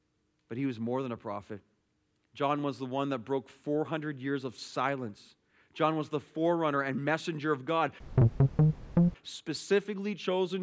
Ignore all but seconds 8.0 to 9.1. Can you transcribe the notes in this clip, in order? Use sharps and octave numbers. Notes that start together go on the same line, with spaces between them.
C3
A#2
C#3
D#3
F3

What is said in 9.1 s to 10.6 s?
specifically chosen